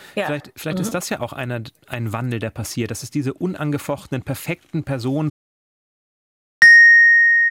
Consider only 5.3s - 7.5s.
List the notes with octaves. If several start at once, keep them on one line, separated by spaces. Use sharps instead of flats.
A#6